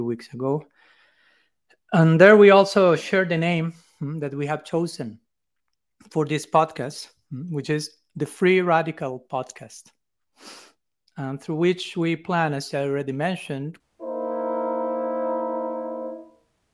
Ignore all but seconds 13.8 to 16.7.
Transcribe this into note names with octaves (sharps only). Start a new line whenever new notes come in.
A#3 D#4 E4 A#4 C5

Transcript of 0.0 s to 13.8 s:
weeks ago. And there we also shared the name hmm, that we have chosen for this podcast, hmm, which is the Free Radical Podcast um, through which we plan, as I already mentioned,